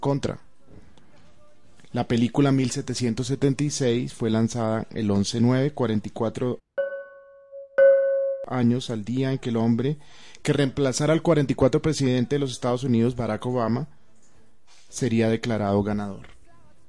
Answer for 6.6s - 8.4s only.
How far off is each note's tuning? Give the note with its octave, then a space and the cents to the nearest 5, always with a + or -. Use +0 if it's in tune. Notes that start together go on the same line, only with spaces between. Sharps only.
C#5 -5
C#5 -25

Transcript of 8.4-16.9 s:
años al día en que el hombre que reemplazara al 44 presidente de los Estados Unidos, Barack Obama, sería declarado ganador.